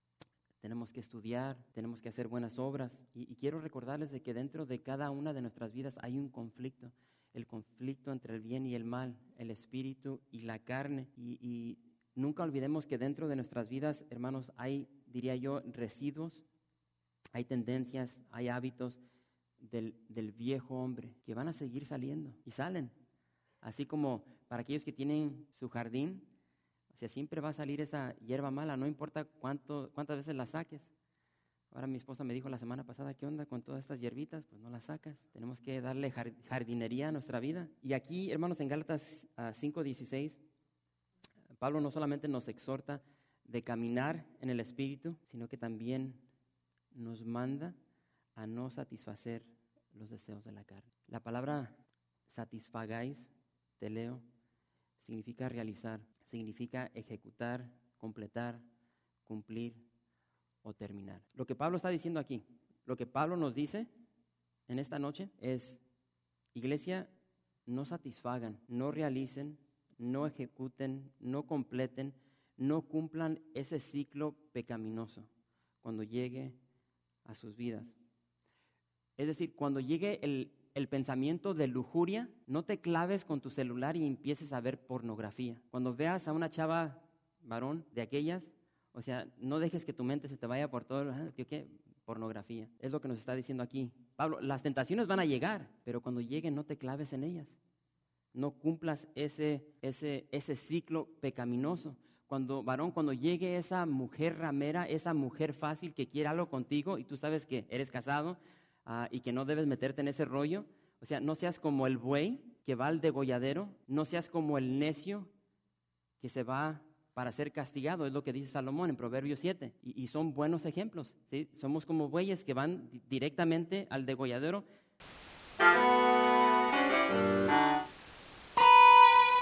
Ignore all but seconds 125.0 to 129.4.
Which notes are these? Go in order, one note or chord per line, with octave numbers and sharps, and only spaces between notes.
F3 A3 G4
A3 B3 F#4
G#3 C#4 D4 F#4 C5
C#4 E4 F#4 G4 C5 D5
G2 A#2 G3
D3 D4 D#4 F#4
B4 A#5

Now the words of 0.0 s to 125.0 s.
Tenemos que estudiar, tenemos que hacer buenas obras. Y, quiero recordarles de que dentro de cada una de nuestras vidas hay un conflicto. El conflicto entre el bien y el mal, el espíritu y la carne. Y nunca olvidemos que dentro de nuestras vidas, hermanos, hay, diría yo, residuos, hay tendencias, hay hábitos del, viejo hombre, que van a seguir saliendo y salen. Así como para aquellos que tienen su jardín, o sea, siempre va a salir esa hierba mala, no importa cuánto, cuántas veces la saques. Ahora mi esposa me dijo la semana pasada, ¿qué onda con todas estas hierbitas? Pues no las sacas. Tenemos que darle jardinería a nuestra vida. Y aquí, hermanos, en Gálatas 5:16, Pablo no solamente nos exhorta de caminar en el Espíritu, sino que también nos manda a no satisfacer los deseos de la carne. La palabra satisfagáis, te leo, significa realizar, significa ejecutar, completar, cumplir o terminar. Lo que Pablo está diciendo aquí, lo que Pablo nos dice en esta noche es, iglesia, no satisfagan, no realicen, no ejecuten, no completen, no cumplan ese ciclo pecaminoso cuando llegue a sus vidas. Es decir, cuando llegue el, pensamiento de lujuria, no te claves con tu celular y empieces a ver pornografía. Cuando veas a una chava varón de aquellas, o sea, no dejes que tu mente se te vaya por todo, ¿qué? Pornografía. Es lo que nos está diciendo aquí. Pablo, las tentaciones van a llegar, pero cuando lleguen no te claves en ellas. No cumplas ese, ese, ese ciclo pecaminoso. Cuando, varón, cuando llegue esa mujer ramera, esa mujer fácil que quiere algo contigo y tú sabes que eres casado, Ah, y que no debes meterte en ese rollo. O sea, no seas como el buey que va al degolladero, no seas como el necio que se va para ser castigado, es lo que dice Salomón en Proverbios 7. Y, son buenos ejemplos. ¿sí? Somos como bueyes que van directamente al degolladero